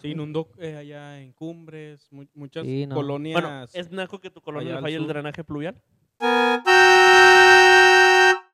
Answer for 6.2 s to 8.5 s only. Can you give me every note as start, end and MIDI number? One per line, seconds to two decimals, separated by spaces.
6.21 6.55 59
6.21 6.55 70
6.21 6.55 80
6.67 8.31 66
6.67 8.31 79
6.67 8.31 82
6.67 8.31 88
6.67 8.31 91